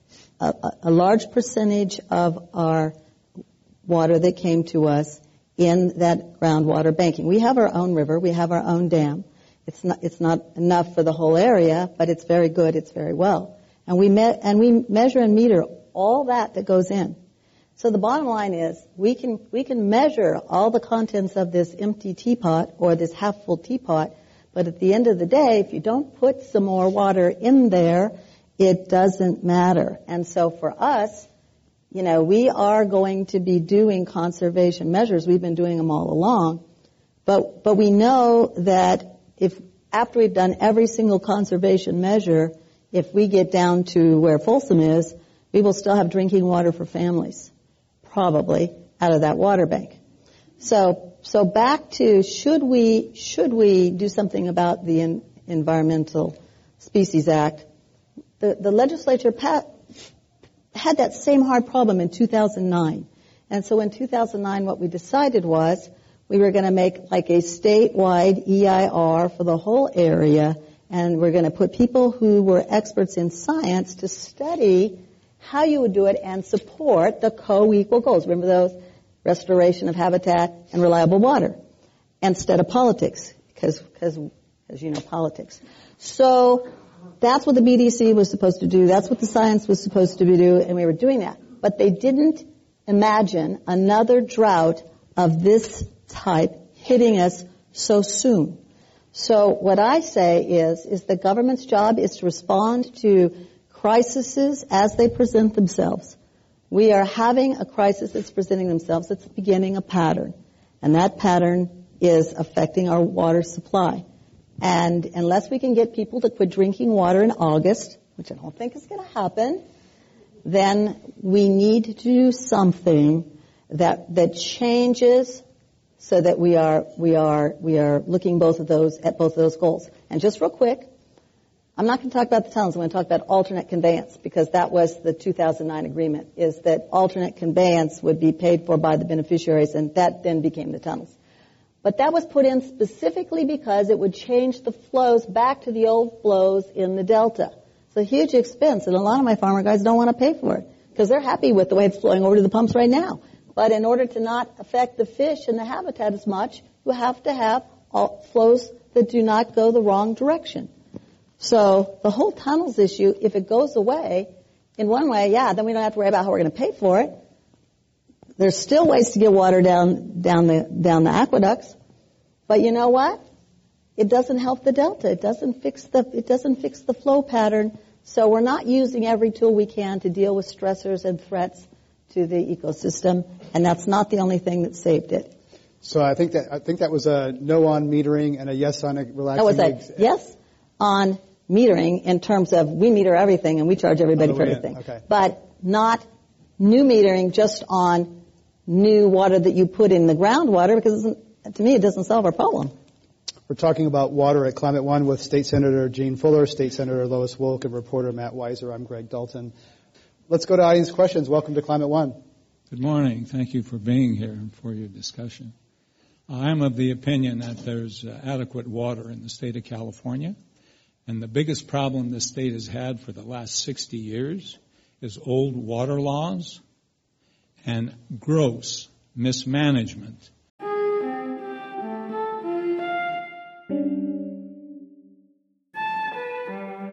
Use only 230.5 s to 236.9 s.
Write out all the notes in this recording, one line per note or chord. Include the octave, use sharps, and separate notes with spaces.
G#4
C4
G4
A3
A4
F4
F5
G3 C#4 D4
A5
B4
G3